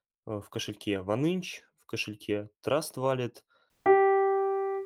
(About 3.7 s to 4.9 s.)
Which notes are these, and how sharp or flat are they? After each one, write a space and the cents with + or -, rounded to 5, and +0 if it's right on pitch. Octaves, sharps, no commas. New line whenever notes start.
G4 -10